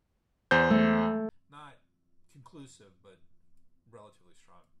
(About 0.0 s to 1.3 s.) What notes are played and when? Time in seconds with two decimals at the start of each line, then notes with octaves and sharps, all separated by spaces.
0.51 E2 C5 G6
0.70 A3